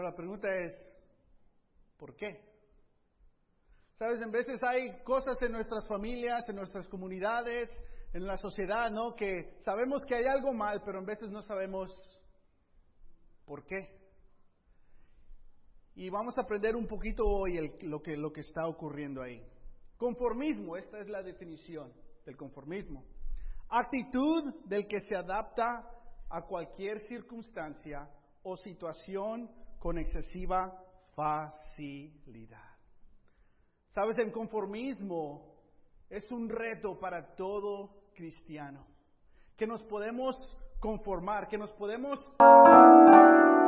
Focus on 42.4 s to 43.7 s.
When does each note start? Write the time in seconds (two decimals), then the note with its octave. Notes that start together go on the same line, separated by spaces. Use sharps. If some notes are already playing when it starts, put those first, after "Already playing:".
Already playing: A#3 C#4
42.65 E4
42.71 B3 D4
43.07 G4
43.13 D4 F#4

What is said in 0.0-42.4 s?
la pregunta es, ¿Por qué? Sabes, en veces hay cosas en nuestras familias, en nuestras comunidades, en la sociedad, ¿no? Que sabemos que hay algo mal, pero en veces no sabemos por qué. Y vamos a aprender un poquito hoy lo, que, lo que está ocurriendo ahí. Conformismo, esta es la definición del conformismo. Actitud del que se adapta a cualquier circunstancia o situación con excesiva facilidad. Sabes, el conformismo es un reto para todo cristiano, que nos podemos conformar, que nos podemos